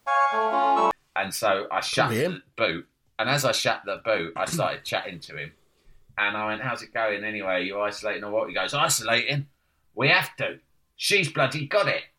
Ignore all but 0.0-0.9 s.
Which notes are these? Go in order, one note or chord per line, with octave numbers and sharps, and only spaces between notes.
C#5 F5 G#5 C#6
A3
C#4 F4
G3 A3 C#6 E6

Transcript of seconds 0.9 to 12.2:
And so I shut Probably him. the boot. And as I shut the boot, I started chatting to him. And I went, How's it going anyway? You isolating or what? He goes, Isolating? We have to. She's bloody got it.